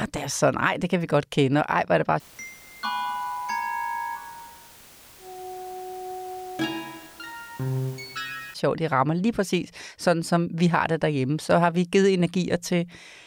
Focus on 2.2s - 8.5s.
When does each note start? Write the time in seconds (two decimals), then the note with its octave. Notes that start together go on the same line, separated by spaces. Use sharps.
2.39 C7
2.83 G#5 B5 C#6 D6 F#6
3.49 A#5 G#6 C#7
5.21 F#4
6.59 E4 G#5 A#5
7.20 A#5 F6
7.59 C3
7.98 C#7
8.16 E6 F#6 G#6 A#6 D#7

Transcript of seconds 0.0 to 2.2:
det er sådan, ej, det kan vi godt kende, og ej, hvor er det bare